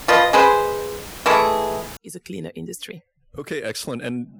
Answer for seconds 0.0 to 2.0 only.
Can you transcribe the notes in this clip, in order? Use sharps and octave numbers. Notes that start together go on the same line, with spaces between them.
F3 F4 B4 D#5
G#3 G#4 B4 C5
E3 G#3 A3 G#4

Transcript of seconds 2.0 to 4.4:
is a cleaner industry. Okay, excellent. And